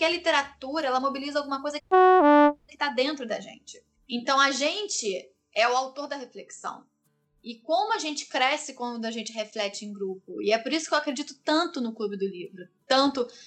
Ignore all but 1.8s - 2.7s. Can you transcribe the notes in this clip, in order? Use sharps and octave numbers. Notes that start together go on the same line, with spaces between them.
F#4
D4